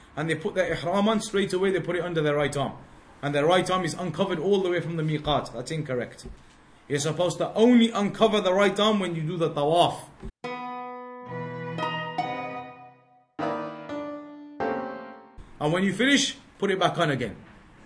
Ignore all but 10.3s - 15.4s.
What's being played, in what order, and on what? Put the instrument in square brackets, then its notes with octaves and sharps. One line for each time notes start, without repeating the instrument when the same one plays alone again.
[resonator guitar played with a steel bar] B3
[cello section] B2 E3 B4
[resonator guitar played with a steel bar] D#5 A#5
[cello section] C3 B4 D#5 [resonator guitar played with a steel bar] F#5
[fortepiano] D#3 A#3 E4 B4 D5
D4
A3 A#3 C4 C#4 G4 A4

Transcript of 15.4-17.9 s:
And when you finish, put it back on again.